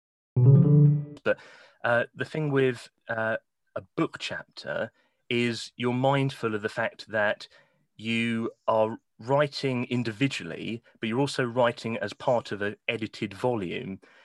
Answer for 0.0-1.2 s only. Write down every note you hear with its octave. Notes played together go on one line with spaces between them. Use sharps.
B2
C#3
F3
D3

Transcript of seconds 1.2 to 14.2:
But uh, the thing with uh, a book chapter is you're mindful of the fact that you are writing individually, but you're also writing as part of an edited volume.